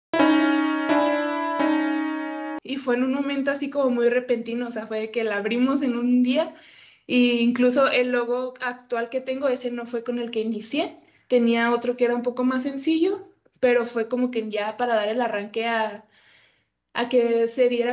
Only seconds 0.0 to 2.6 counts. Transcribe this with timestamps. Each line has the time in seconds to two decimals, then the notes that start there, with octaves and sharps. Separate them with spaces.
0.13 E4
0.19 C#4 D#4
0.89 D4 E4
1.59 C#4 D#4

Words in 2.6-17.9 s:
y fue en un momento así como muy repentino, o sea, fue que la abrimos en un día e incluso el logo actual que tengo, ese no fue con el que inicié, tenía otro que era un poco más sencillo, pero fue como que ya para dar el arranque a, a que se diera